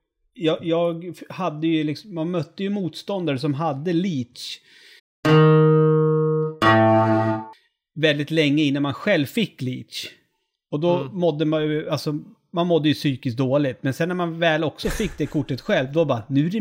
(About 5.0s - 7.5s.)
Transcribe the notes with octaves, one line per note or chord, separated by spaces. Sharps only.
D#3
A2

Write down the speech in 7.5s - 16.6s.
väldigt länge innan man själv fick leech. Och då Mm. mådde man ju, alltså, man mådde ju psykiskt dåligt. Men sen när man väl också fick det kortet själv, då bara, nu är det